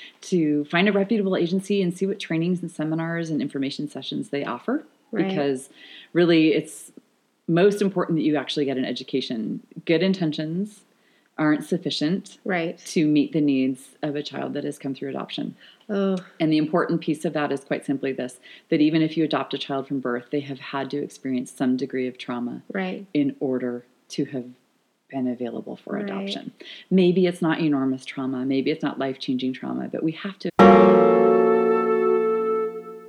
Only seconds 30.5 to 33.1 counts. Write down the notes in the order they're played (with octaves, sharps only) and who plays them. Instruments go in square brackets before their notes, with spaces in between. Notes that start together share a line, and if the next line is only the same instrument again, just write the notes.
[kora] F3 A#3 C#4 [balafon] G3 [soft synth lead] F#4 [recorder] A4